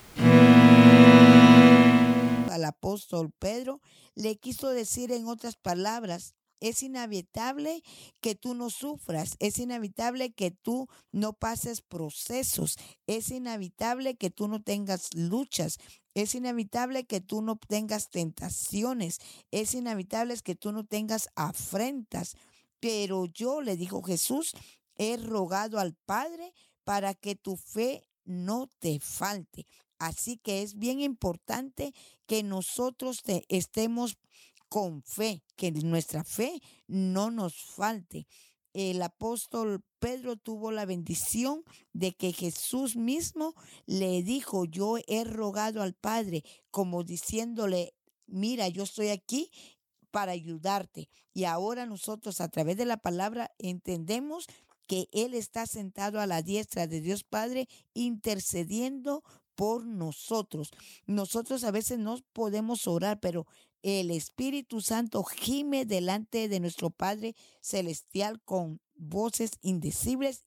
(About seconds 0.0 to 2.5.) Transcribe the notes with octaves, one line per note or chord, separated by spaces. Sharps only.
A#2 E3 B3